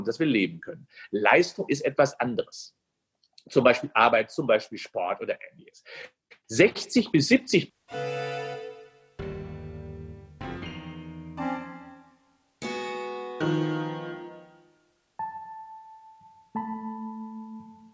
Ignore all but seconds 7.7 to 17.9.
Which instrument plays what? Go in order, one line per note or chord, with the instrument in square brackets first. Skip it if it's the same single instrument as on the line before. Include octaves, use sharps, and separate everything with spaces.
[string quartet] C#3 A4 B4 F5 F#5
[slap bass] G1 D#2 [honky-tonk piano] G3
[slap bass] F#1 F#2 [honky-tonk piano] F3 C4
[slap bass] E2 D#3 [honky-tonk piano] C7 F7
[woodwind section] F3 C4 C#4 [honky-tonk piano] D5 A5
[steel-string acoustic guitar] G#3 B3 F#4
[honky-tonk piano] D#3 F3
[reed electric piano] A5
A3 A5 B5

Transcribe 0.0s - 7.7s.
und dass wir leben können. Leistung ist etwas anderes. Zum Beispiel Arbeit, zum Beispiel Sport oder ähnliches. 60 bis 70